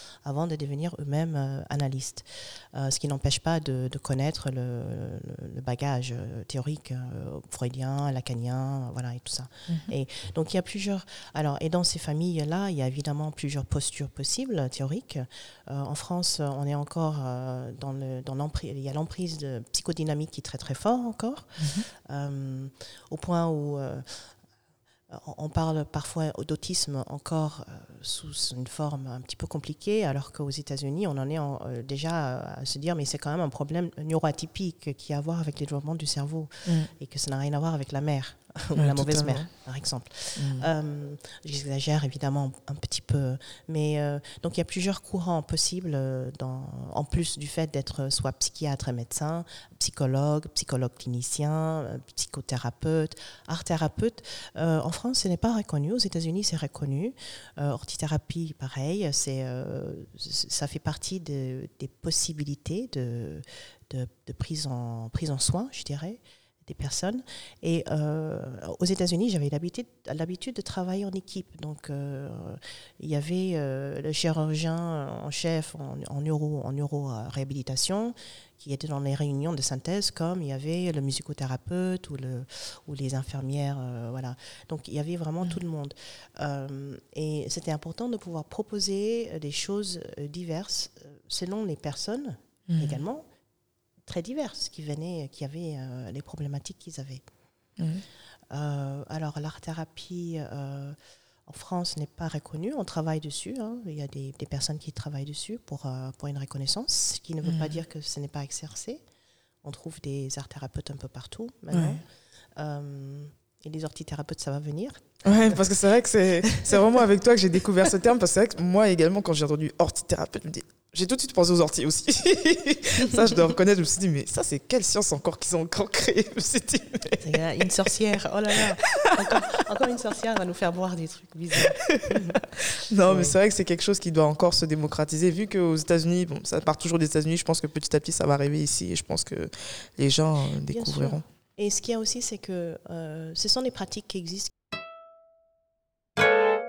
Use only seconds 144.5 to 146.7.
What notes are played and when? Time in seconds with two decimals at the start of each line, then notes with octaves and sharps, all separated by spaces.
144.72 E5
146.17 G#3 A#3 A4 B4 C#5